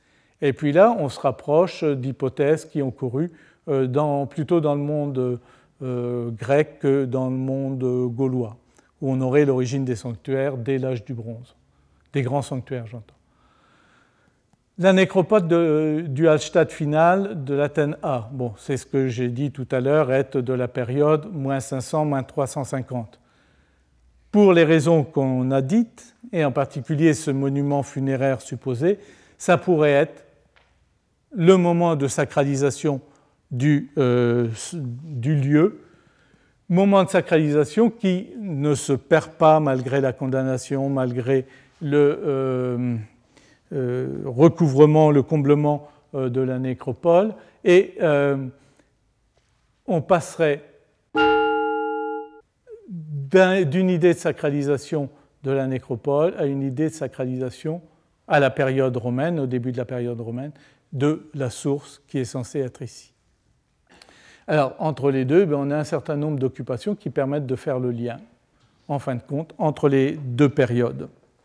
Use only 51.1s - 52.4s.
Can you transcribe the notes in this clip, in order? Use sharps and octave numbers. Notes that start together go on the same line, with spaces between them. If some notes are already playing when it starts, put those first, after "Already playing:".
D#4 A4 G#5 F6 F7